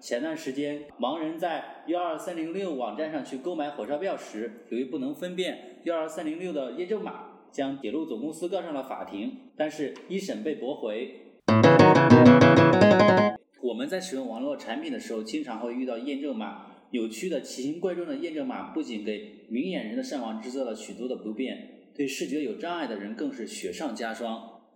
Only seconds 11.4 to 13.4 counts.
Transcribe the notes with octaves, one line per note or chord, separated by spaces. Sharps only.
A2
C#3 E3
D#3 F#3
C#3 E3
B2 D#3
C#3 E3
C#3 E3
C#3 E3
F#3
G#3
F#3
G#3
F#3
G#3